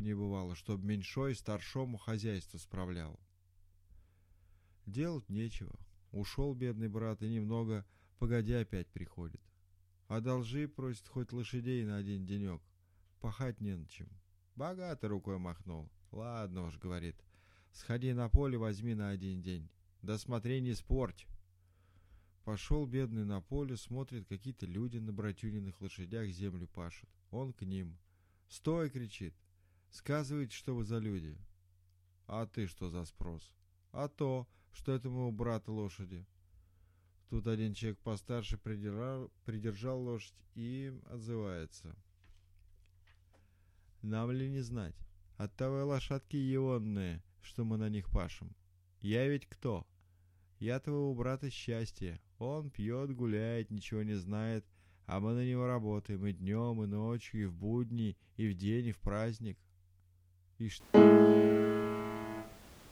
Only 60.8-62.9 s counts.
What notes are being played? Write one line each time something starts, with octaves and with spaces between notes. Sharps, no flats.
A2 G#3